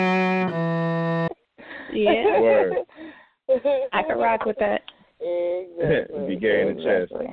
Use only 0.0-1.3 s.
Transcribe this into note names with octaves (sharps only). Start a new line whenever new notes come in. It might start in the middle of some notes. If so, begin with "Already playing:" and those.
Already playing: F#3
E3